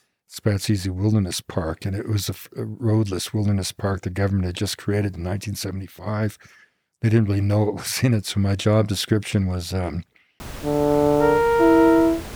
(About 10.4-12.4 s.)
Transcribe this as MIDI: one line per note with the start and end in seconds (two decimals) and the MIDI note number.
10.64 11.36 50
11.20 12.12 70
11.60 12.14 64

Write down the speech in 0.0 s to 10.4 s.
Spatsizi Wilderness Park, and it was a, a, roadless wilderness park the government had just created in 1975. They didn't really know what was in it, so my job description was um,